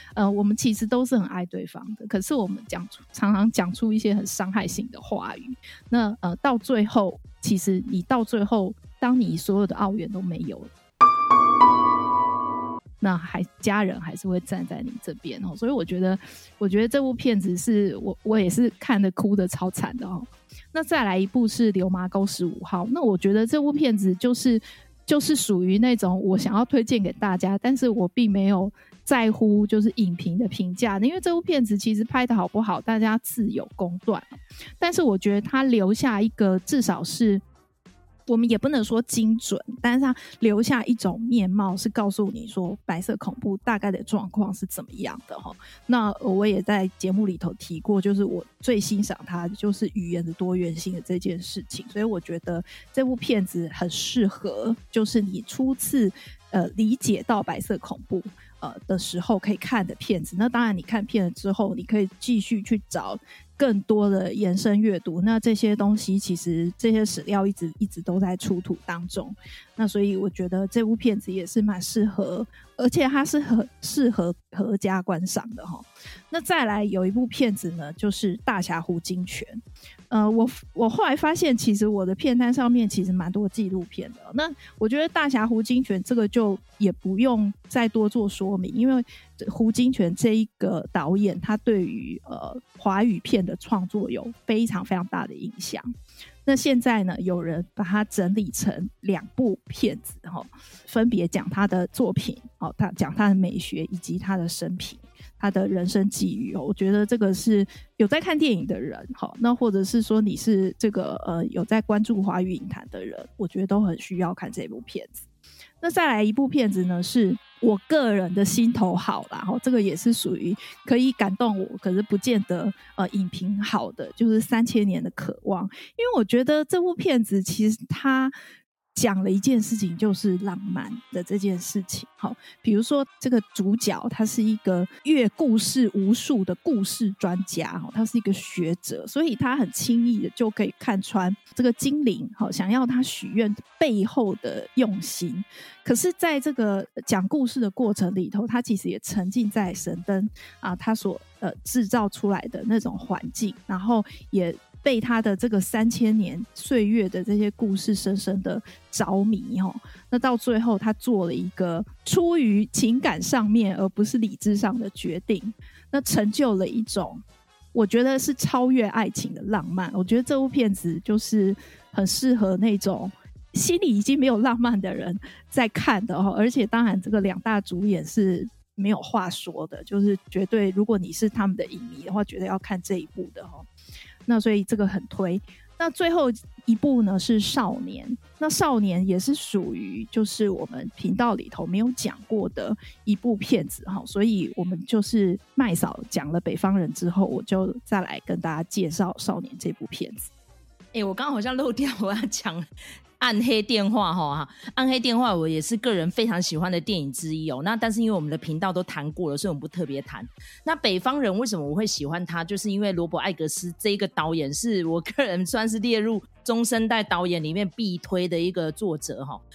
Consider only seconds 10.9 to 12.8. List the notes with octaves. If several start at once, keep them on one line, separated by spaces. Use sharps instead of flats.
D6
C#6
B5